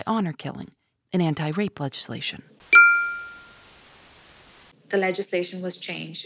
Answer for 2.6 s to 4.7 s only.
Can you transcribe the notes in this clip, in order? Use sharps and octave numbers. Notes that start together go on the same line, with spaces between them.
F6 D7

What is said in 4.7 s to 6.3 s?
the legislation was changed.